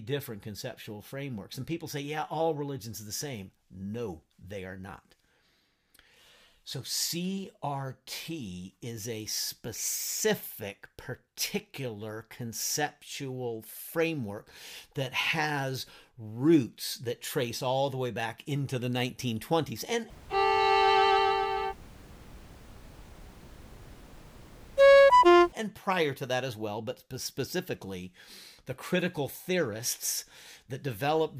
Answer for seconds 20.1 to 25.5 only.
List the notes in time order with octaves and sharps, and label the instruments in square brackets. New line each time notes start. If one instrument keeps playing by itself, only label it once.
[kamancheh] G4 A4
[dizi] C#5
B5
F4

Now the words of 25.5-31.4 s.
and prior to that as well, but specifically the critical theorists that developed